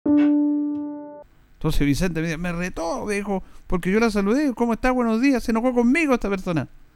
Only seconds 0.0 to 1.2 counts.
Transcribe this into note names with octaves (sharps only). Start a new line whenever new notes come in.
D4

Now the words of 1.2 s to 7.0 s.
Entonces Vicente me, me retó, me dijo, porque yo la saludé, ¿cómo está? Buenos días, se enojó conmigo esta persona.